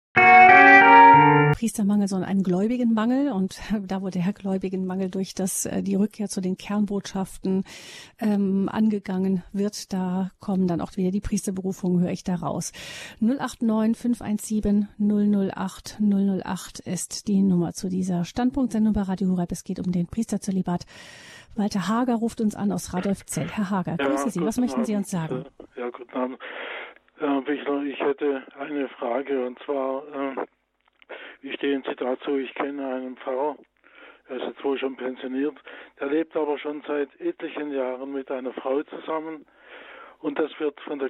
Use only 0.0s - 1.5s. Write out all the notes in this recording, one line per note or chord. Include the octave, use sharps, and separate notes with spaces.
A#3 F#4
C#4 G4
C#4 A#4
D3